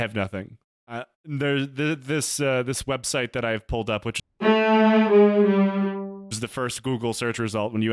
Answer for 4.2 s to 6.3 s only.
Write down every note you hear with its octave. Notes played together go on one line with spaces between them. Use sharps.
A3
G#3
G3